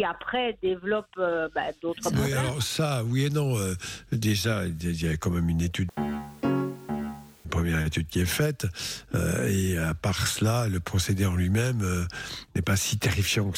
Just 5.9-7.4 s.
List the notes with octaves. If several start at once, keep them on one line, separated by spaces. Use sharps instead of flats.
D2
C#3 F#3 C#4
D2